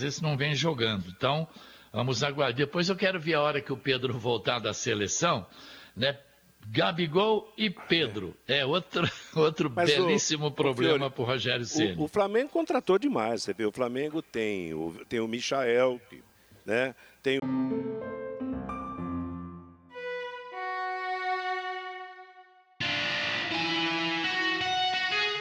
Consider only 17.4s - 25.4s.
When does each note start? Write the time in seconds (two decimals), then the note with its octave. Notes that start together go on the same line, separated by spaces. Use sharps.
17.42 C3
17.70 A3
18.01 C5
18.40 C4
18.52 C2
18.69 D6
18.98 F2
19.91 B4
20.52 F#4
22.81 D4 F4
23.51 E4 G#5
24.24 F#4
24.61 F#5
24.93 F#4
25.12 G#4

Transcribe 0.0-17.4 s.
esse não vem jogando. Então, vamos aguardar. Depois eu quero ver a hora que o Pedro voltar da seleção, né? Gabigol e Pedro. É outro, outro belíssimo o, problema para o Rogério Ceni. O, o, Flamengo contratou demais. Você vê, o Flamengo tem o, tem o Michael, né? tem